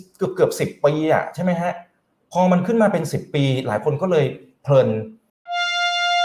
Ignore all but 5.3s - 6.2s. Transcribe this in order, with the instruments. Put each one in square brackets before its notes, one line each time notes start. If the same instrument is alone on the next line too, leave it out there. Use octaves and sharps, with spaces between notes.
[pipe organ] F5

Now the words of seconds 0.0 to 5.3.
เกือบเกือบสิบปีอะใช่ไหมฮะ พอมันขึ้นมาเป็น10ปี หลายคนก็เลย เพลิน